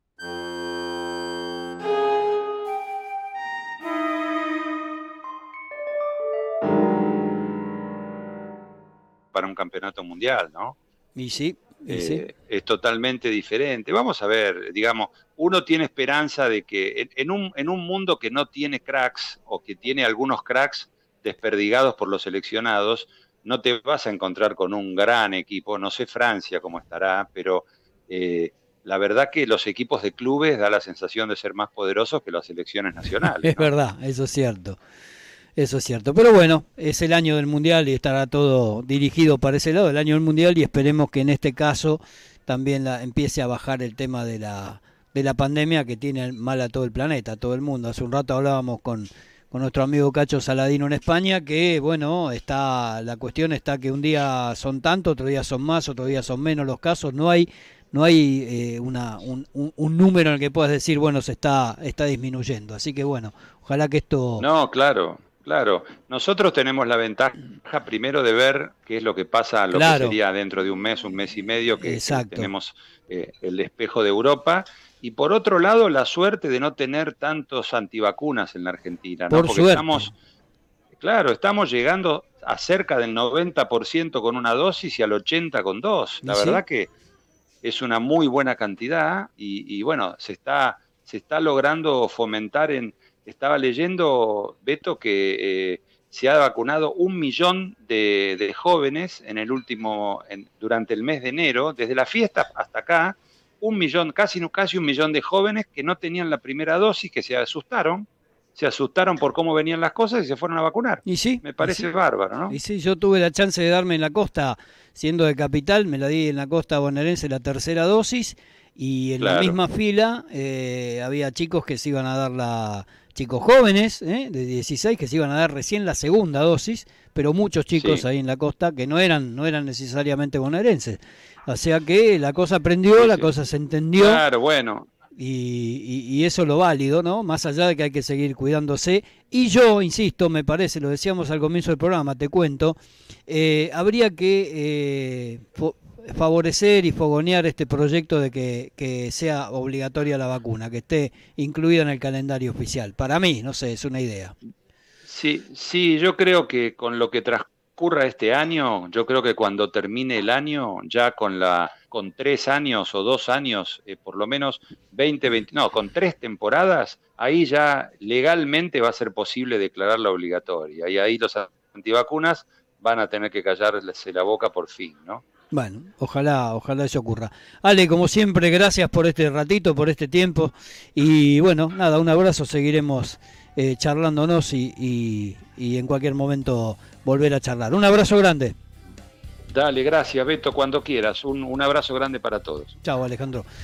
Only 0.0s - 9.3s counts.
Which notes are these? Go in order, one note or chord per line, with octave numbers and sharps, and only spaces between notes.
F2 G6
C#3 G#4
G5
A#5
D#4 E4 D#5
C6
C#7
D5
D5
D6
A4
E5
G2 D#3 F#3 G#3